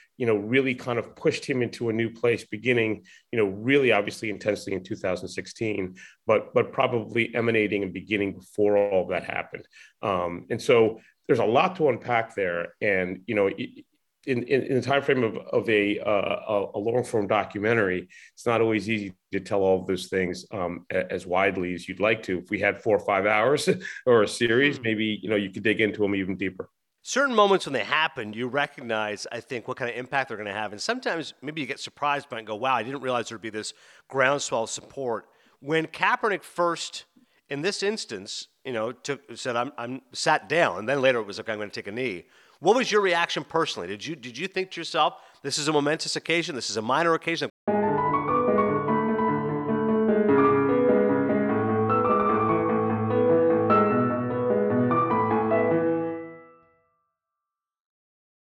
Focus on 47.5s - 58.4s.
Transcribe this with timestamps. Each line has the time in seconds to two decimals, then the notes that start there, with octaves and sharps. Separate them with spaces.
47.68 G#3 G#5
47.83 D3 A5
47.98 B5
48.08 D3
48.13 C#6
48.28 B3 D6
48.48 G#3
48.58 C#6
48.68 D3
48.88 A3 B5
49.08 A3
49.18 B5
49.28 D3
49.49 D3
49.68 A3
49.88 A3
50.08 G#3
50.28 C#3
50.38 D6
50.49 C#3
50.69 B3
50.89 G#3
51.09 C#3
51.29 G#3
51.49 A2
51.69 A2
51.89 B3 E6
52.05 G#3 D6
52.20 D6
52.29 A2
52.34 D6
52.49 E3 C#6
52.69 A2
52.89 A2
53.10 B3
53.29 E3
53.50 A2
53.70 G#3 E6
53.90 B2
54.10 B2
54.30 B3
54.50 G#3
54.70 B2
54.90 E3 D6
55.10 A2 B5
55.30 A2 G#5
55.51 B3 E5
55.71 E3